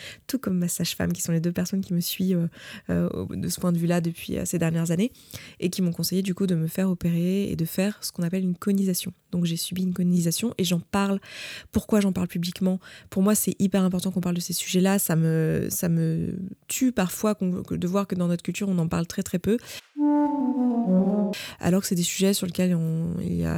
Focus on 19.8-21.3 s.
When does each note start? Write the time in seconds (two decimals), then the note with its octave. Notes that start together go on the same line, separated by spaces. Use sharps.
19.97 D4
20.26 C#4
20.41 B3
20.56 B3
20.71 A#3
20.85 F#3
20.99 G3
21.10 G#3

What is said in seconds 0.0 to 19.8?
tout comme ma sage-femme, qui sont les deux personnes qui me suivent de ce point de vue-là depuis ces dernières années, et qui m'ont conseillé du coup de me faire opérer et de faire ce qu'on appelle une conisation. Donc j'ai subi une conisation et j'en parle. Pourquoi j'en parle publiquement? Pour moi, c'est hyper important qu'on parle de ces sujets-là. Ça me, ça me tue parfois de voir que dans notre culture, on en parle très très peu,